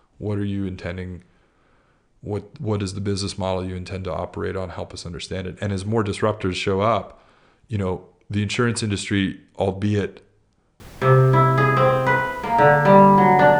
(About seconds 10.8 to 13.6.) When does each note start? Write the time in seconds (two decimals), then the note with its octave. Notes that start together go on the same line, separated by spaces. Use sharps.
11.02 C3
11.33 E4
11.58 G#4
11.77 C4
12.06 B4
12.43 A#3
12.58 D3
12.85 G3
13.18 F#3
13.39 D4